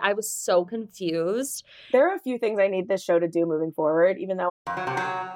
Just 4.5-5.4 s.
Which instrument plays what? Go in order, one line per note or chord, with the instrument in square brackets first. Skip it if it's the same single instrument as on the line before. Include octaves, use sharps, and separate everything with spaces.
[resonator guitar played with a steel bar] F2
F#3
C3
F#3